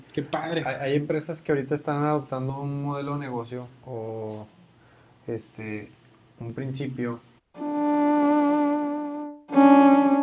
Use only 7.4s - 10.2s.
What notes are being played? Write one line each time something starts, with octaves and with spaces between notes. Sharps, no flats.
D4
C#4 D4